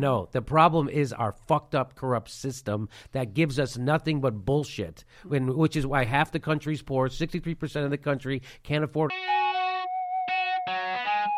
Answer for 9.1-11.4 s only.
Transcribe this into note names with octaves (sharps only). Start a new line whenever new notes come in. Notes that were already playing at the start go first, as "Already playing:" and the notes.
Already playing: F#4
G#5
F#5
F#4
F#3
B3
G#3 G#5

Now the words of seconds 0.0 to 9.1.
No, the problem is our fucked up, corrupt system that gives us nothing but bullshit. Mm-hmm. When, which is why half the country's poor, sixty-three percent of the country can't afford